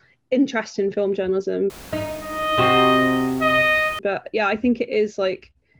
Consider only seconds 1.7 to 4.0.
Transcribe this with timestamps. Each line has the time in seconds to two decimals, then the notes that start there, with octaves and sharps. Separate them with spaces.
1.93 D#4
2.22 D#5
2.58 C3 C4 F#4
3.42 D#5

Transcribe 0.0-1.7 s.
interest in film journalism.